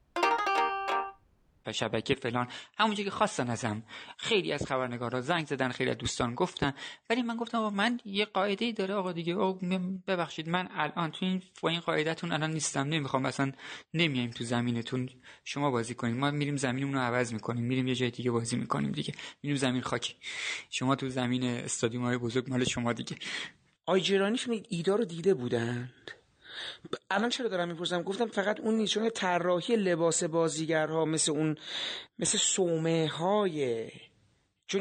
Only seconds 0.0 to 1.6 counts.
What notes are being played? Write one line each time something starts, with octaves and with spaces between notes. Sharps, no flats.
F4
D#3 A#3 G4
A#4
G#4
G4
D#3 A#3
D3 G3 A#3